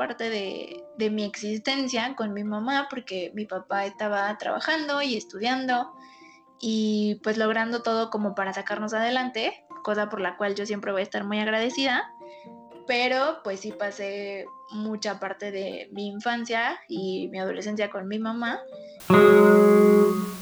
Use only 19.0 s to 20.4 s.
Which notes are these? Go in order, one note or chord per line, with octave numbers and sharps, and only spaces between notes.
F#3 G#3